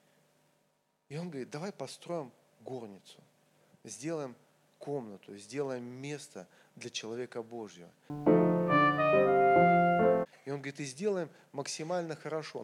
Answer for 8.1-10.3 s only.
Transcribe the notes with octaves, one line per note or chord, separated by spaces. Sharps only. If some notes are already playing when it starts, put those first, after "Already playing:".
Already playing: D3
F3 A3 D#4
D3 D5
D#5
G3 C4
F5
F3
A3 C4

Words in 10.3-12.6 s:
И он говорит, и сделаем максимально хорошо.